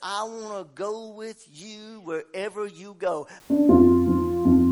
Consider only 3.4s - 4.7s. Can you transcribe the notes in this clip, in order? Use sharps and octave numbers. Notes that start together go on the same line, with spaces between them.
D4
F2 F4
F3
F2